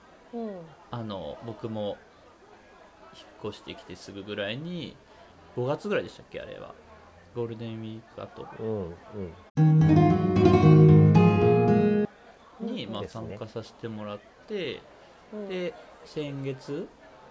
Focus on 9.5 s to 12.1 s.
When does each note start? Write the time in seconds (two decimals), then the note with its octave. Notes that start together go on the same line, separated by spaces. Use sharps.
9.57 D#3 C#4
9.81 G#2 C#4
9.89 D#4
9.96 F4
10.10 F#3
10.36 G#2 F#4
10.45 F4
10.53 F#4
10.62 D#3
10.88 G#2
11.15 F3 G#4
11.41 A#2
11.68 G#3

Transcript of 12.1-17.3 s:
うん。に、まあ、参加させてもらって、うん。で先月